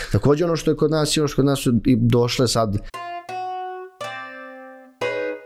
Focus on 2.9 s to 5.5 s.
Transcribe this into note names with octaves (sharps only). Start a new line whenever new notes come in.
F4
F#4
C4 D5
D#4 G#4 B4 C#5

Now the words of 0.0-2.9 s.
Takođe ono što je kod nas i ono što kod nas su i došle sad